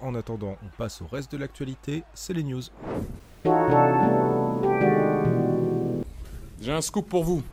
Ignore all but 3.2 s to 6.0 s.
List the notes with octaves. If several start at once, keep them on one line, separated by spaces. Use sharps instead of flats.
E3 D#4 F4 F#4 A4 C#5
C3 D4 A4
G3 A3 B3
G4
D#3 G#3 D4 F#4 D5
B2 E3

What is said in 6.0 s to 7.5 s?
J'ai un scoop pour vous.